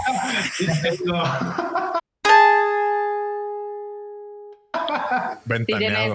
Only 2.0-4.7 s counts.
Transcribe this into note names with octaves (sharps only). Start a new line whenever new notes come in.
G#4 A5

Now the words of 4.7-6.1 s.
Ventaneado.